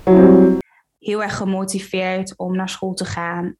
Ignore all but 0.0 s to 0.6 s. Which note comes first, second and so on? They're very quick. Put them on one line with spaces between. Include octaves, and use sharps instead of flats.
F#3 E4 C4 G3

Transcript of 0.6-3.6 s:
Heel erg gemotiveerd om naar school te gaan.